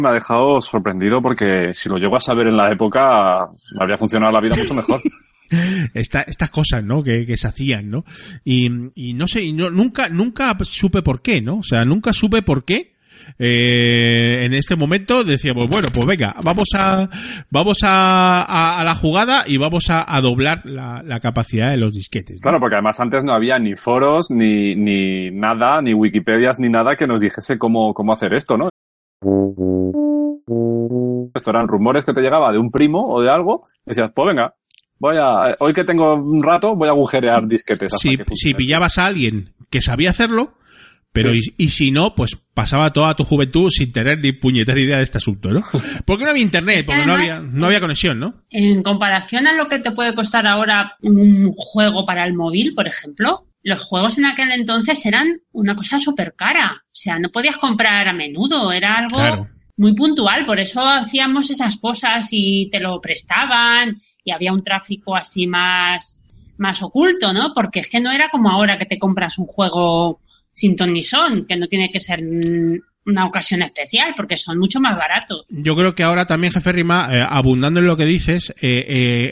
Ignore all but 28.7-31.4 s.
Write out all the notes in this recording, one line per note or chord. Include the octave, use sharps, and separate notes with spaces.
G2
F#2
D4
A#2
B2